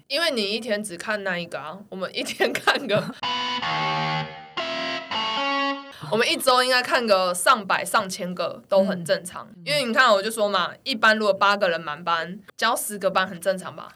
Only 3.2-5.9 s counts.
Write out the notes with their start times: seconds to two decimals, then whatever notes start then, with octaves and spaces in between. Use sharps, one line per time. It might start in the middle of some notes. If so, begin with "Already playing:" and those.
3.23 A#2 B3
3.62 D#2
4.58 F4 E5
5.11 F#2 A3
5.37 C#4